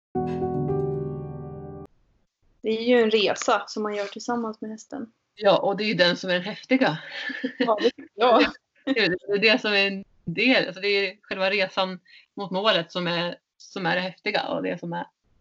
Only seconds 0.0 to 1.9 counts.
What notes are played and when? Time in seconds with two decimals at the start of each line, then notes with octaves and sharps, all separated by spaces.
0.15 E1 F#4
0.41 F#4
0.55 D3
0.68 G4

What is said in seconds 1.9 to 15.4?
Det är ju en resa som man gör tillsammans med hästen. ja, och det är ju den som är den häftiga. Ja, det jag. Det är det, som är en del, alltså det är själva resan mot målet som är, som är det häftiga och det som är